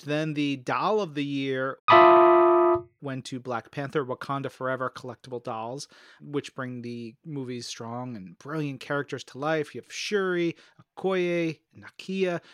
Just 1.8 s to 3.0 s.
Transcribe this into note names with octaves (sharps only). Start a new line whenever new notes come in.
F4 E5 A5 B5 D6 D#6